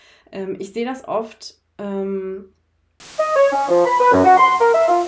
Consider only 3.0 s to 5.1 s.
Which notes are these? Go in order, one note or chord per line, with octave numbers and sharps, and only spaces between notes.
D#5
C#5
C#4
F3
B5
B4
F#2
F#4
C6
A#4
E5
F4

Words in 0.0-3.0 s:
Ähm, ich sehe das oft ähm,